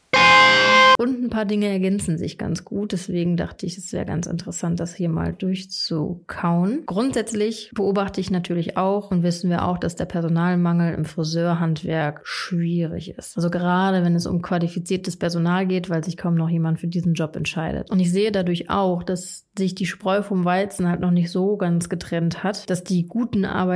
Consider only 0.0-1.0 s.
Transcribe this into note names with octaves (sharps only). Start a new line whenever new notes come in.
C5 G#5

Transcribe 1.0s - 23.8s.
Und ein paar Dinge ergänzen sich ganz gut. Deswegen dachte ich, es wäre ganz interessant, das hier mal durchzukauen. Grundsätzlich beobachte ich natürlich auch und wissen wir auch, dass der Personalmangel im Friseurhandwerk schwierig ist. Also gerade wenn es um qualifiziertes Personal geht, weil sich kaum noch jemand für diesen Job entscheidet. Und ich sehe dadurch auch, dass sich die Spreu vom Weizen halt noch nicht so ganz getrennt hat, dass die guten